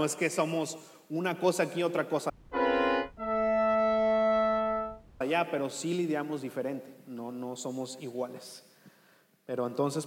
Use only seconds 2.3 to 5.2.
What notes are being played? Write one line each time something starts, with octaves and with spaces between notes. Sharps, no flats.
C4 C#4 F4 G#4 A#4 B4
A3 A4 E5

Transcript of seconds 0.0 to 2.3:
es que somos una cosa aquí, otra cosa